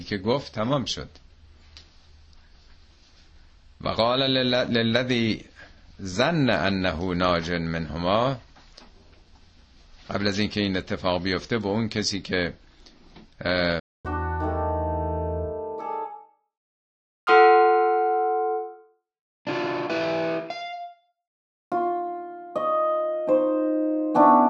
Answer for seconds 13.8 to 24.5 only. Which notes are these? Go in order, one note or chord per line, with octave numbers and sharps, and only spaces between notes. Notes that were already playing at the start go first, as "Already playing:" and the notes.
E2 D4 F#4 C5
D#3 G3 A3
G#4 A4 D5
F4 A4 F#5 C6 D#6 F6
D4 F4 F#4
E4 G4 B4 E5
F5
F4
D#5
D#4 C5
B3 C#4 D4 E4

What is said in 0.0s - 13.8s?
که گفت تمام شد. و قال للذی زن انه ناج منهما قبل از اینکه این اتفاق بیفته به اون کسی که